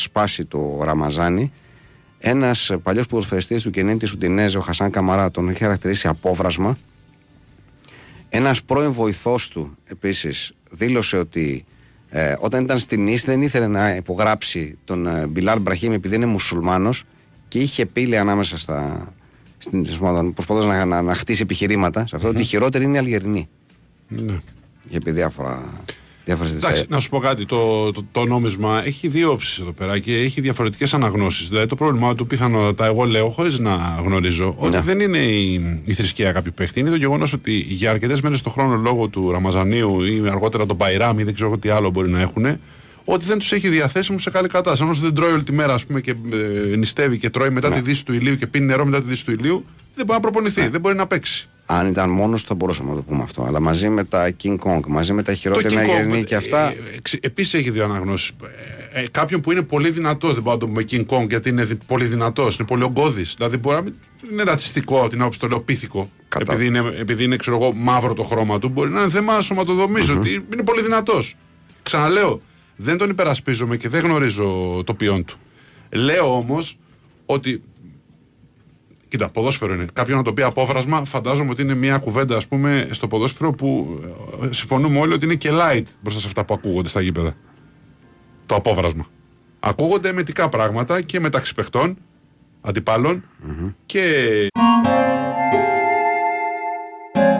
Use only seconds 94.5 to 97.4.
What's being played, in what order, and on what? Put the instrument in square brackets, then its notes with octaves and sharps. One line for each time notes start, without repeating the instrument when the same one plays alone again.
[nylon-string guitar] A#3 B3 [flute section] A#5 C6 C#6
[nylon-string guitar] C#3 C4 F5 [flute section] C5 D5
[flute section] F5 A5
[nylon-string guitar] E4 G4 G#4
[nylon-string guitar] F3 G#3 C4 [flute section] C#5 D5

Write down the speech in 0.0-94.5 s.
σπάσει το Ραμαζάνι ένας παλιός ποδοσφαιριστής του Κενίνη Σουντινέζε, ο Χασάν Καμαρά, τον έχει χαρακτηρίσει απόβρασμα. Ένας πρώην βοηθός του επίσης δήλωσε ότι ε, όταν ήταν στην Ίσ δεν ήθελε να υπογράψει τον ε, Μπιλάρ Μπραχήμ επειδή είναι μουσουλμάνος και είχε πύλη ανάμεσα στα. Προσπαθώντας να, να, να, χτίσει επιχειρήματα σε αυτό, mm-hmm. ότι η χειρότερη είναι η Αλγερινή. Ναι. Και επί διάφορα Εντάξει, να σου πω κάτι. Το, το, το νόμισμα έχει δύο όψεις εδώ πέρα και έχει διαφορετικές αναγνώσεις. Δηλαδή το πρόβλημά του πιθανότατα, εγώ λέω, χωρίς να γνωρίζω, ότι ναι. δεν είναι η, η θρησκεία κάποιου παίχτη. Είναι το γεγονός ότι για αρκετές μέρες το χρόνο λόγω του Ραμαζανίου ή αργότερα τον Παϊράμ ή δεν ξέρω τι άλλο μπορεί να έχουν, ότι δεν τους έχει διαθέσιμου σε καλή κατάσταση. Όμω δεν τρώει όλη τη μέρα, ας πούμε, και ε, νηστεύει και τρώει μετά ναι. τη δύση του ηλίου και πίνει νερό μετά τη δύση του ηλίου, δεν μπορεί να προπονηθεί, ναι. δεν μπορεί να παίξει. Αν ήταν μόνος θα μπορούσαμε να το πούμε αυτό. Αλλά μαζί με τα King Kong, μαζί με τα χειρότερα γερνή και αυτά. Ε, ε, Επίσης έχει δύο αναγνώσεις. Ε, κάποιον που είναι πολύ δυνατός, δεν μπορώ να το πούμε King Kong γιατί είναι πολύ δυνατός, είναι πολύ ογκώδης. Δηλαδή μπορεί να μην είναι ρατσιστικό την άποψη το λέω πίθηκο. Επειδή είναι, επειδή είναι ξέρω εγώ, μαύρο το χρώμα του, μπορεί να είναι θέμα σωματοδομής, mm-hmm. ότι είναι πολύ δυνατός. Ξαναλέω, δεν τον υπερασπίζομαι και δεν γνωρίζω το ποιόν του. Λέω όμως ότι Κοίτα, ποδόσφαιρο είναι. Κάποιον να το πει απόφρασμα, φαντάζομαι ότι είναι μια κουβέντα ας πούμε, στο ποδόσφαιρο που ε, συμφωνούμε όλοι ότι είναι και light μπροστά σε αυτά που ακούγονται στα γήπεδα. Το απόφρασμα. Ακούγονται εμετικά πράγματα και μεταξύ παιχτών, και